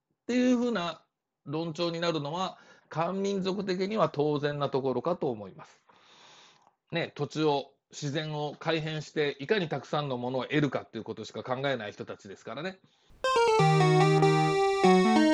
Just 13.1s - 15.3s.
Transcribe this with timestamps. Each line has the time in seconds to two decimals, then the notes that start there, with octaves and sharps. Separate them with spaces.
13.24 C5
13.36 A#4
13.48 A4
13.59 D#3 G4
13.80 F#4
14.00 G4
14.21 G4
14.84 F#3 F#4
15.05 A3
15.16 D#4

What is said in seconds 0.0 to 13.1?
ていうふうな論調になるのは、漢民族的には当然なところかと思います。ね、土地を、自然を改変して、いかにたくさんのものを得るかということしか考えない人たちですからね。